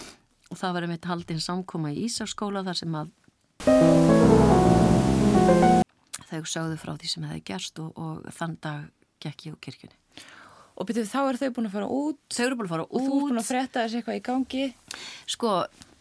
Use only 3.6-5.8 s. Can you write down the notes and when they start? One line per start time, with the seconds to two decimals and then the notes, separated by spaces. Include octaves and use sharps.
3.67 C4 D#5
3.81 E3
3.88 D5
3.95 E3
4.08 A3 C#5
4.20 C2 A#4
4.30 A4
4.37 C2 G#4
4.51 F3 F#4
4.65 A#1
4.79 A3
4.93 C2
5.07 C2
5.20 G#3
5.35 F3 F#4
5.48 F3 C5
5.62 A#3 F#5